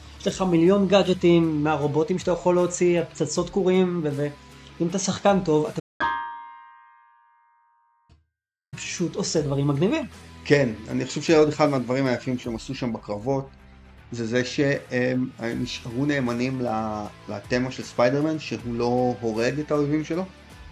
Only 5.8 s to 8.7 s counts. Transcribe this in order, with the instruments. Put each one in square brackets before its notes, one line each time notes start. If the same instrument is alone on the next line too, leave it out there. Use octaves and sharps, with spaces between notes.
[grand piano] A#5 C6 D6 D#6 G6 G#6